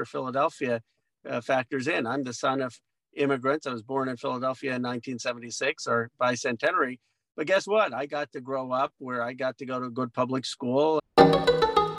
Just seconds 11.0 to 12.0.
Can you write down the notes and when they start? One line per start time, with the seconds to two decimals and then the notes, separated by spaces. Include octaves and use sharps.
11.18 F#2 D#3 G3 D5
11.33 C#5
11.48 B4
11.62 A4
11.77 G#4